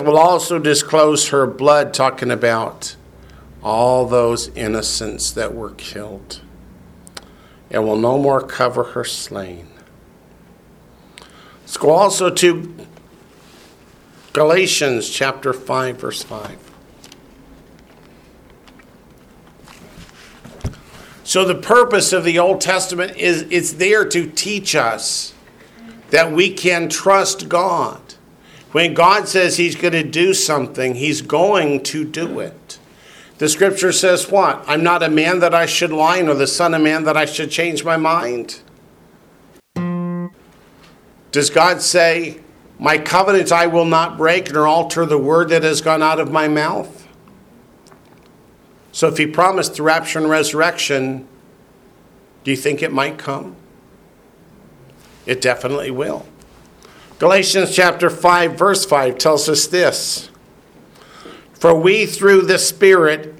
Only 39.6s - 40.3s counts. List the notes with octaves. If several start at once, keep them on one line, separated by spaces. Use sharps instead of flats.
F3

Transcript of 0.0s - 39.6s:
will also disclose her blood, talking about all those innocents that were killed, and will no more cover her slain. Let's go also to Galatians chapter 5, verse 5. So the purpose of the Old Testament is it's there to teach us that we can trust God. When God says he's going to do something, he's going to do it. The scripture says what? I'm not a man that I should lie, nor the son of man that I should change my mind.